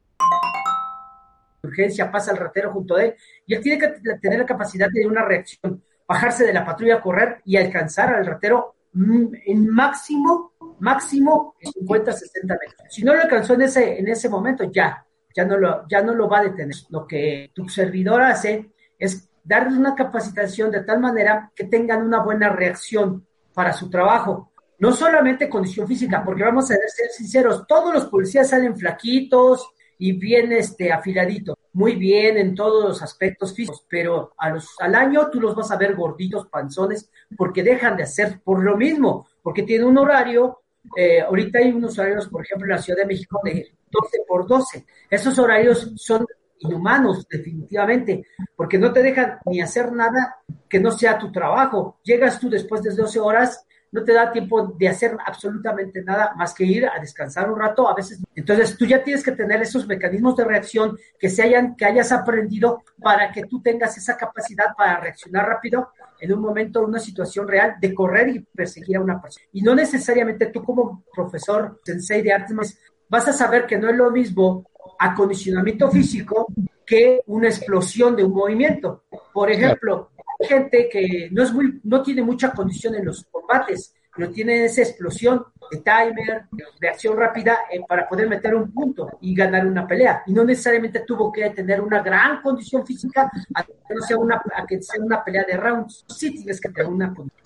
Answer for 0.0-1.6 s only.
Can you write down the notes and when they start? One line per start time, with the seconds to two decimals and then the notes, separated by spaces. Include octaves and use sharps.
0.20 C6
0.32 F5
0.43 B5
0.54 G5
0.66 E6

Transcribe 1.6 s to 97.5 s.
urgencia, pasa el ratero junto a él y él tiene que tener la capacidad de una reacción, bajarse de la patrulla, correr y alcanzar al ratero en máximo, máximo 50, 60 metros. Si no lo alcanzó en ese, en ese momento, ya, ya no, lo, ya no lo va a detener. Lo que tu servidor hace es darles una capacitación de tal manera que tengan una buena reacción para su trabajo no solamente condición física, porque vamos a ser sinceros, todos los policías salen flaquitos y bien este, afiladitos, muy bien en todos los aspectos físicos, pero a los, al año tú los vas a ver gorditos, panzones, porque dejan de hacer por lo mismo, porque tiene un horario, eh, ahorita hay unos horarios, por ejemplo, en la Ciudad de México de 12 por 12, esos horarios son inhumanos, definitivamente, porque no te dejan ni hacer nada que no sea tu trabajo. Llegas tú después de 12 horas no te da tiempo de hacer absolutamente nada más que ir a descansar un rato, a veces. Entonces, tú ya tienes que tener esos mecanismos de reacción que se hayan, que hayas aprendido para que tú tengas esa capacidad para reaccionar rápido en un momento, en una situación real, de correr y perseguir a una persona. Y no necesariamente tú como profesor, sensei de artes, vas a saber que no es lo mismo acondicionamiento físico que una explosión de un movimiento. Por ejemplo, gente que no es muy, no tiene mucha condición en los combates, pero tiene esa explosión de timer, de reacción rápida eh, para poder meter un punto y ganar una pelea. Y no necesariamente tuvo que tener una gran condición física a que, no sea una, a que sea una pelea de rounds. Sí tienes que tener una condición.